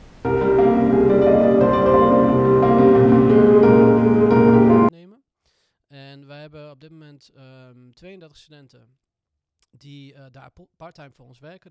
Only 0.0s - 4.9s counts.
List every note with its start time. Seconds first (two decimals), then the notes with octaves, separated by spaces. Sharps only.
0.25 C2 A#4
0.41 G3
0.58 A#3
0.76 C3
0.93 C2 G#4
1.09 G3 D5
1.22 D5
1.26 A#3 D#5
1.43 C3 D5
1.61 C2 C5
1.73 G3 D5
1.86 C5
1.94 A#3
2.11 C3
2.28 C2
2.45 G3
2.62 A#3
2.78 C3
2.95 A#2
3.12 A#2
3.29 G#3
3.47 G#3
3.63 A#2 A#4
3.81 A#2
3.97 G#3
4.14 G#3
4.31 A#2 A#4
4.48 A#2
4.54 G4
4.64 G#3
4.69 F4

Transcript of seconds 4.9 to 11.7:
nemen. En wij hebben op dit moment ehm 32 studenten die eh, daar parttime voor ons werken,